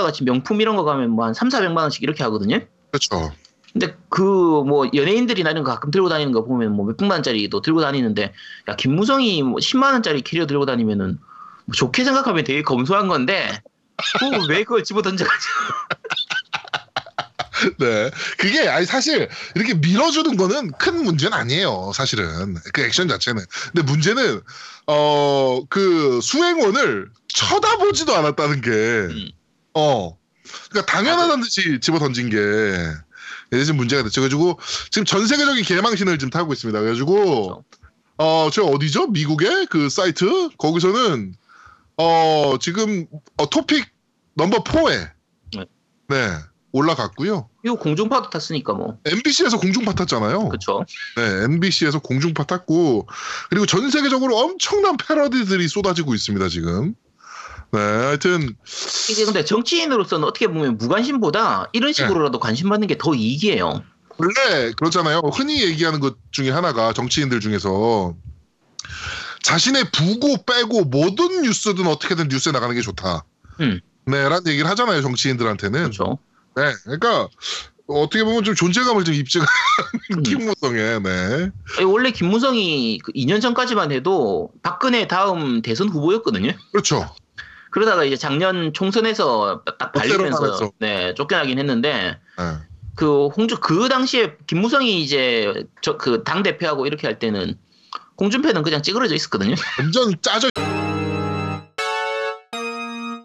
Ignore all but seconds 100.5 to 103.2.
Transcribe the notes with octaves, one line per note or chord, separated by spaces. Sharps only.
G2 D#3 G#4 E6
A4 C#5 F#5 E6
A#3 D#6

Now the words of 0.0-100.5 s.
같이 명품 이런 거 가면 뭐한 3, 400만 원씩 이렇게 하거든요. 그렇죠. 근데 그뭐 연예인들이나 이런 거 가끔 들고 다니는 거 보면 뭐 몇백만 원짜리도 들고 다니는데 야 김무성이 뭐 10만 원짜리 캐리어 들고 다니면은 뭐 좋게 생각하면 되게 검소한 건데 그거 왜 그걸 집어 던져가지고 네. 그게 아니 사실 이렇게 밀어주는 거는 큰 문제는 아니에요. 사실은 그 액션 자체는. 근데 문제는 어그 수행원을 쳐다보지도 않았다는 게 음. 어. 그러니까 당연하다는 듯이 집어 던진 게 이제 좀 문제가 됐죠. 그래가지고 지금 전 세계적인 개망신을 지금 타고 있습니다. 그래가지고 그렇죠. 어, 저 어디죠? 미국의 그 사이트 거기서는 어 지금 어, 토픽 넘버 4에 네. 네 올라갔고요. 이거 공중파도 탔으니까 뭐 MBC에서 공중파 탔잖아요. 그쵸 네, MBC에서 공중파 탔고 그리고 전 세계적으로 엄청난 패러디들이 쏟아지고 있습니다 지금. 네, 하여튼 이게 근데 정치인으로서는 어떻게 보면 무관심보다 이런 식으로라도 관심 받는 게더 이익이에요 원래 그렇잖아요. 흔히 얘기하는 것 중에 하나가 정치인들 중에서 자신의 부고 빼고 모든 뉴스든 어떻게든 뉴스에 나가는 게 좋다. 음. 네, 라는 얘기를 하잖아요, 정치인들한테는. 그렇죠 네, 그러니까 어떻게 보면 좀 존재감을 좀 입증하는 음. 김무성에, 네. 아니, 원래 김무성이 그 2년 전까지만 해도 박근혜 다음 대선 후보였거든요 그렇죠. 그러다가 이제 작년 총선에서 딱 발리면서. 네 쫓겨나긴 했는데 네. 그 홍주 그 당시에 김무성이 이제 저그당 대표하고 이렇게 할 때는 홍준표는 그냥 찌그러져 있었거든요. 완전 짜져